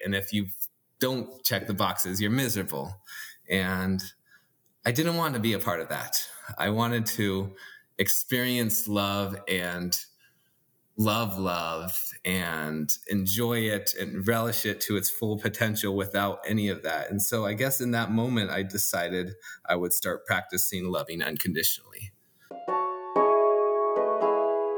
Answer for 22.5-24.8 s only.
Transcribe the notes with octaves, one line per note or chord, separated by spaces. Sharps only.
F5
F#4 C#5 A5
E4 G#4 C#5 D#5
A3 B4 D#5
E4 G#4 F5 E6